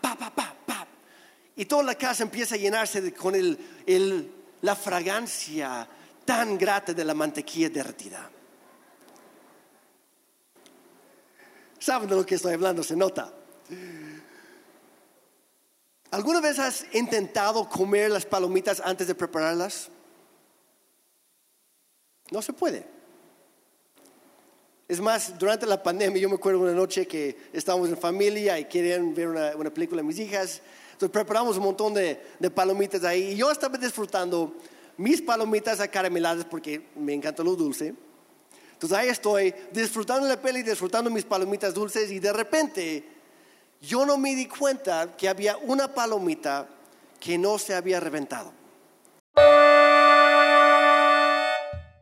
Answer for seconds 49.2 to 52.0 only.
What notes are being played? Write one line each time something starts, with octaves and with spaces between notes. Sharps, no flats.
D4 D5 D#5 F#5 A5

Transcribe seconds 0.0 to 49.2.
pa, pa, pa, pa. Y toda la casa empieza a llenarse con el- la fragancia tan grata de la mantequilla derretida. ¿Saben de lo que estoy hablando? Se nota. ¿Alguna vez has intentado comer las palomitas antes de prepararlas? No se puede. Es más, durante la pandemia, yo me acuerdo una noche que estábamos en familia y querían ver una, película de mis hijas. Entonces preparamos un montón de, de palomitas ahí. Y yo estaba disfrutando mis palomitas acarameladas porque me encanta lo dulce. Entonces ahí estoy disfrutando la peli, disfrutando mis palomitas dulces y de repente yo no me di cuenta que había una palomita que no se había reventado.